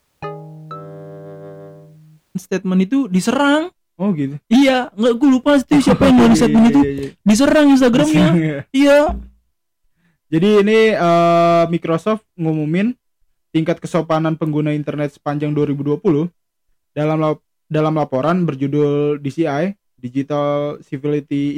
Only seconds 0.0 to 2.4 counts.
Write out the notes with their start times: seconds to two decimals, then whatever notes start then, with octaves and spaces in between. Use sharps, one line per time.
0.22 D#3 G#4 D5 G#5
0.71 G2 E6